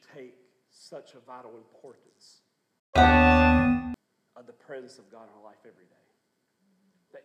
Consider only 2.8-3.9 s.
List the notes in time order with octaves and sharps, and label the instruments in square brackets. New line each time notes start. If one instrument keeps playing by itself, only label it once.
[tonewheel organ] D#2 D#6 [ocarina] B3 [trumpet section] D4 C#5 A5 [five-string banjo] G4 F#5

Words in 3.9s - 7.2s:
of the presence of God in our life every day. That